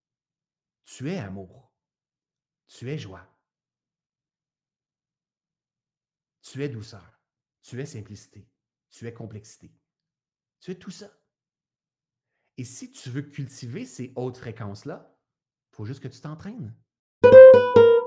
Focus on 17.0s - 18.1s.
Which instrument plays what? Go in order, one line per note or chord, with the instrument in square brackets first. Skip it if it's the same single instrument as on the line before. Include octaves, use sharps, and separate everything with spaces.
[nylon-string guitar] B4
C5
B4
A#4